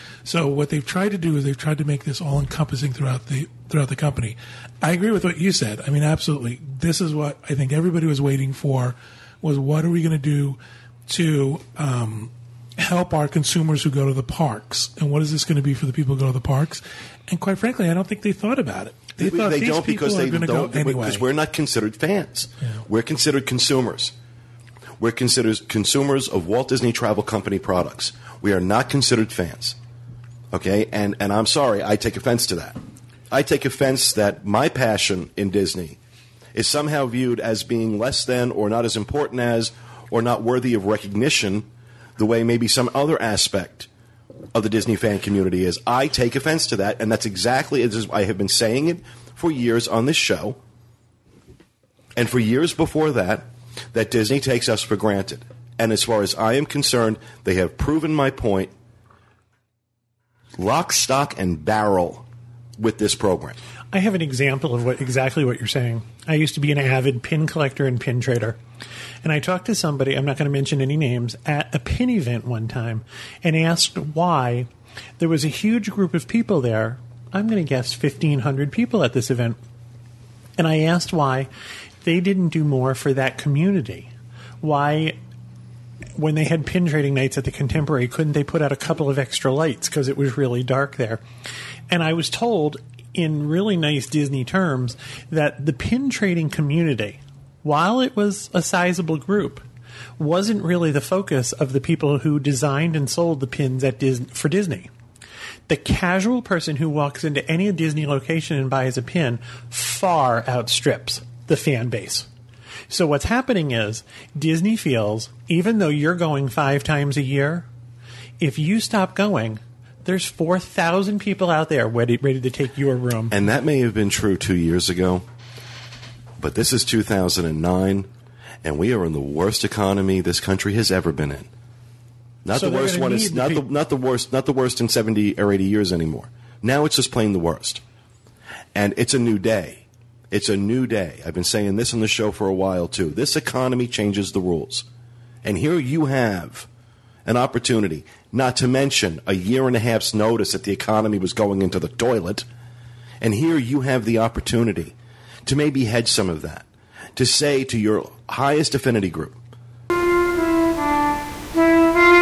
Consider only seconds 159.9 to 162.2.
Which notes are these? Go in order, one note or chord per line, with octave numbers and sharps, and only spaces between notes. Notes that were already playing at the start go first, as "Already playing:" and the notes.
Already playing: F4
E4
D4
E4
F4